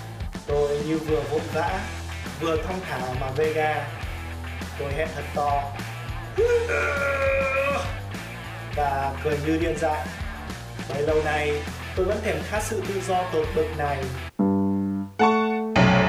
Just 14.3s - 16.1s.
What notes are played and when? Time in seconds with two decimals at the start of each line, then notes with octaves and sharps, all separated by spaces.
14.39 G2
15.19 A3 F#5 A5 C#6
15.76 F1 B1 F#2